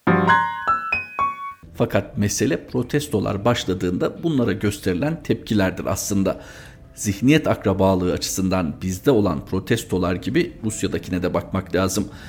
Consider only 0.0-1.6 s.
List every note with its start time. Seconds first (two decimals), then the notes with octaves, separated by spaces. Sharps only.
0.07 G2 F3 F#4
0.27 A#5 C6 F#6 G#6
0.68 E6
0.92 D#7
1.19 C#6